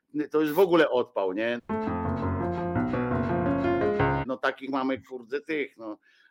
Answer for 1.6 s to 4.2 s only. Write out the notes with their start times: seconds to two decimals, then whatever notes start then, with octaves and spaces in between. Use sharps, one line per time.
1.69 A3
1.87 F2
2.05 F#1
2.22 F#2
2.40 F3
2.58 F3
2.75 B1
2.93 B2
3.11 F#1
3.29 F3
3.46 C#4
3.64 F4
3.81 G#3
3.99 C#2